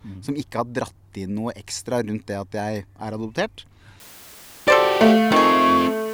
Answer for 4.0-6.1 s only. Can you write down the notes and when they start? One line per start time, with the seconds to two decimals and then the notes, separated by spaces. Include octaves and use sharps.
4.68 F#4 G4 A4 C5 D5
5.01 A3 F5
5.32 D#3 C4 F4 G#4 C#6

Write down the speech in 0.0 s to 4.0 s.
som ikke har dratt inn noe ekstra rundt det at jeg er adoptert,